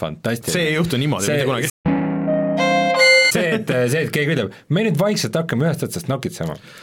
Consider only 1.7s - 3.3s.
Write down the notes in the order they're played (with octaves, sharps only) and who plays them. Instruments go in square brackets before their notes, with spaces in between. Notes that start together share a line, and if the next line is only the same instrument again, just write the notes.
[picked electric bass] E3 G3 C#4
[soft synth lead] D#5
[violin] C5 [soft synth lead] F5
[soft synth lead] C5 [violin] F#6 C7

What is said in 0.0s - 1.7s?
fantastiline. see ei juhtu niimoodi see, mitte kunagi.